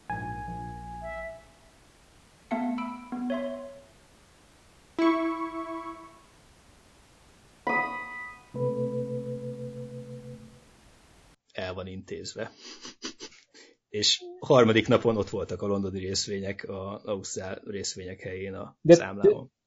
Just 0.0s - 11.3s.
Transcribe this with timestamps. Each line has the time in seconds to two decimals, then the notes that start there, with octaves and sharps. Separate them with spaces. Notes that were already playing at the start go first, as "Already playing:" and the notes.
0.10 A#1 G#2 G#5
0.48 A#1
1.01 E5
2.51 A3 B3 E5 F5 A5 C#7
2.78 B5 E6 D7
3.12 B3
3.30 C#5 E5 C6
4.99 E4 C#6
7.67 B5 D#6
8.54 C3 A3 B4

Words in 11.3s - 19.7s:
el van intézve. És harmadik napon ott voltak a londoni részvények, a Ausztrál részvények helyén a De számlámon.